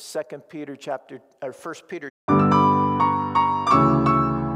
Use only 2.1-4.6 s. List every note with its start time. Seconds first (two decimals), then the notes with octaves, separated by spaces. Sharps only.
2.28 G2 D3 G3 B3 D6
2.39 E6
2.51 B5 D6
3.00 A#5 C#6
3.35 A#5 C#6
3.67 D6
3.70 D2 C#3 E3 C#6 E6
4.06 C#6 E6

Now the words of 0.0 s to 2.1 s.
2 Peter chapter, or 1 Peter